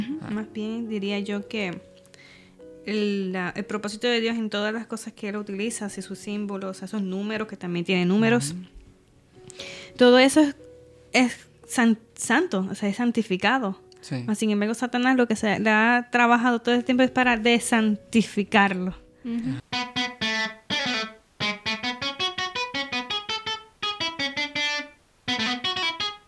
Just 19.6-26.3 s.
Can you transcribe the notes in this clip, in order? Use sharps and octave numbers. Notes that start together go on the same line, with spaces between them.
B3
B3
A3
D4
C#4
B3
A3
G#3
A3
B3
C#4
F#4
F#4
B4
C#4
B3
G#4
A4
A4
G#4
E4
C#4
D4
D4
B3
A3
B3
F#4
F#4
E4
G#4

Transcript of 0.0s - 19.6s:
Ujú. Ah. Más bien diría yo que el, la- el propósito de Dios en todas las cosas que Él utiliza, así sus símbolos, esos números, que también tiene números, todo eso es, es san- santo, o sea, es santificado. Sí. Sin embargo, Satanás lo que se le ha trabajado todo el tiempo es para desantificarlo.